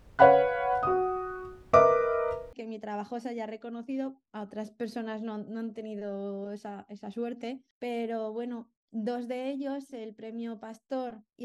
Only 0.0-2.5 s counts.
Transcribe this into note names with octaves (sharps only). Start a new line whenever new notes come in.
B4 C#5 F5 F#5 B5 F#6
F#4 D#6
A#4 B4 D#5 E5 D6